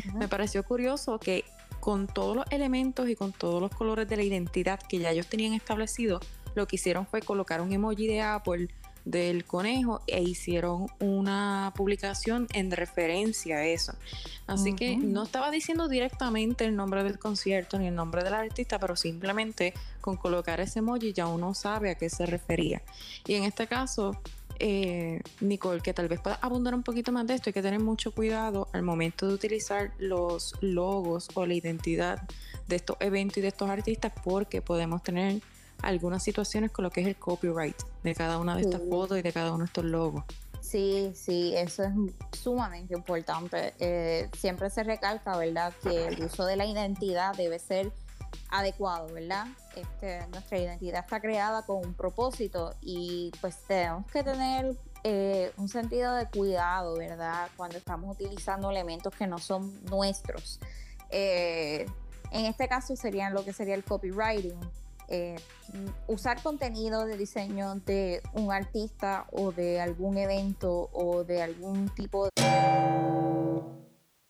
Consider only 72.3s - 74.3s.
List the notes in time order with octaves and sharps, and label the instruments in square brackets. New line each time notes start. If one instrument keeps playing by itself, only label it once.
[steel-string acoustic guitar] D#2 C#3 E3 G5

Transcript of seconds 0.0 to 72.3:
me pareció curioso que con todos los elementos y con todos los colores de la identidad que ya ellos tenían establecido, lo que hicieron fue colocar un emoji de Apple del conejo e hicieron una publicación en referencia a eso. Así que no estaba diciendo directamente el nombre del concierto ni el nombre del artista, pero simplemente con colocar ese emoji ya uno sabe a qué se refería. Y en este caso, eh, Nicole, que tal vez pueda abundar un poquito más de esto, hay que tener mucho cuidado al momento de utilizar los logos o la identidad de estos eventos y de estos artistas porque podemos tener algunas situaciones con lo que es el copyright de cada una de estas fotos y de cada uno de estos logos. Sí, sí, eso es sumamente importante. Eh, siempre se recalca, ¿verdad?, que el uso de la identidad debe ser adecuado, ¿verdad? Este, nuestra identidad está creada con un propósito y pues tenemos que tener eh, un sentido de cuidado, ¿verdad? Cuando estamos utilizando elementos que no son nuestros. Eh, en este caso serían lo que sería el copywriting, eh, usar contenido de diseño de un artista o de algún evento o de algún tipo